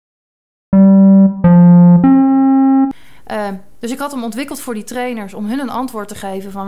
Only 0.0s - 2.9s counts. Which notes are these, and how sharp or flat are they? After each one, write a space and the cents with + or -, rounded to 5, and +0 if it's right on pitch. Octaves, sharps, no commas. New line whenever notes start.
G3 -15
F3 +5
C4 +45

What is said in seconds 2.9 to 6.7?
Uh, dus ik had hem ontwikkeld voor die trainers om hun een antwoord te geven van